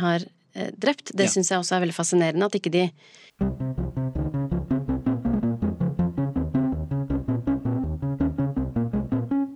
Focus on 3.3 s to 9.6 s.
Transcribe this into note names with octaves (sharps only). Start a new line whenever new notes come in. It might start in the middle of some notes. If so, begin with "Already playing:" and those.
C2 G3
C3
C2 F3
C3
C#2 D#3
C#3
C#2 F3
C#3 C4
C2 C4
A#2 C4
C2 A#3
G#3
A#2 A#3
F2 G#3
C#3 F3
F2 F3
C#3 C#4
D#2 C4
C#3 C4
D#2
C#3
C2 C#4
A#2 C4
C2 C#4
A#2 C4
D#2
C#3
D#2 C#4
C#3 C#4
C2 C4
A#2 A#3
C2 G#3
A#2 C4
C#4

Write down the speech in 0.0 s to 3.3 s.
har eh, drept. Det Ja. syns jeg også er veldig fascinerende, at ikke de